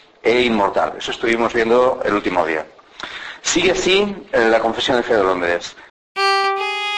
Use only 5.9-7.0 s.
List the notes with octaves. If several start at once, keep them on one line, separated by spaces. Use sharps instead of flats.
G4
G#4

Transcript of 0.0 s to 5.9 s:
e inmortal. Eso estuvimos viendo el último día. Sigue así la Confesión de Fe de Londres.